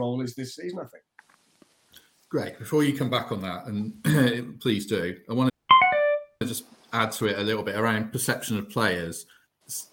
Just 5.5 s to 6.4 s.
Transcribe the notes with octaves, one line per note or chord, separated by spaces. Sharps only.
C6
F#5
D5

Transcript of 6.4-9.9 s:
to just add to it a little bit around perception of players.